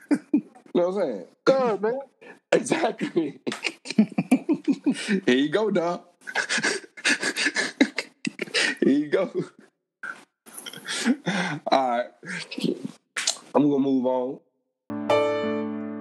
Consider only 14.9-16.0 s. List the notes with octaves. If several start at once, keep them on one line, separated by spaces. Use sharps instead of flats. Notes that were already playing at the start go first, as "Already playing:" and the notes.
Already playing: A2 A3 D4
A2 A4 D5
A3 D4